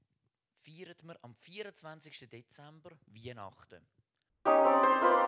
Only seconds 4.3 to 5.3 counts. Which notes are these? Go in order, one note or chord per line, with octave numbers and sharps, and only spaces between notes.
C#4 D#4 G4
C4 D5
C5
A#3 F4 B4 C5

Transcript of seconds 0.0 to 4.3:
feiert man am 24. Dezember Weihnachten.